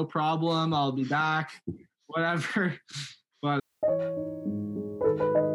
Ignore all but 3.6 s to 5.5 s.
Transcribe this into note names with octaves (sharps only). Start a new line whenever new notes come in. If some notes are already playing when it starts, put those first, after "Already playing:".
D#5
E3 C#5
D#4
G#2
G#3
B4
D#3 A4
B4
D#3 D#5